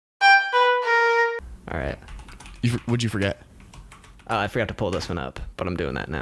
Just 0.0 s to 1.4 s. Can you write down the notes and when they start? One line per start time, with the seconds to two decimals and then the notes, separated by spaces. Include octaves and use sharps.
0.21 G5
0.53 B4
0.84 A#4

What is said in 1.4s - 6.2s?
All right. you, would you forget Oh, I forgot to pull this one up, but I'm doing that now.